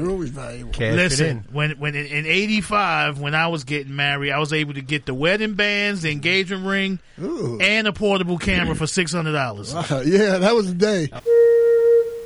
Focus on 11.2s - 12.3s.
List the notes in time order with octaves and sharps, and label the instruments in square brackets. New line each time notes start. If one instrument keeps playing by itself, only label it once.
[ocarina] A#4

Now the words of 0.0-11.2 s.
They're always valuable. Cash it Listen, in. when when in, in '85, when I was getting married, I was able to get the wedding bands, the engagement ring, Ooh. and a portable camera for six hundred dollars. Wow, yeah, that was the day.